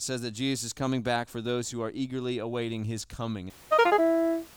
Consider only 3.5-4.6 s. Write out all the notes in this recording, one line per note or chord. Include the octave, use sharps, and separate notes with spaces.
D#5
A#4
F4
G#4
E4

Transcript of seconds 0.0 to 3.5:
It says that Jesus is coming back for those who are eagerly awaiting His coming.